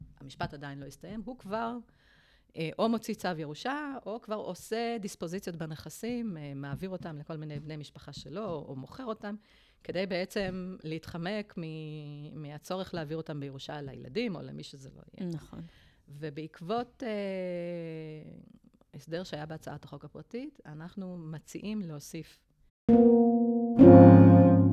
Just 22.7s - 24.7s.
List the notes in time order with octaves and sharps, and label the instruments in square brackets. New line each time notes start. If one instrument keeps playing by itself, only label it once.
[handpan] A#3 B3
[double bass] G#2 F3 [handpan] C4 C#4 F4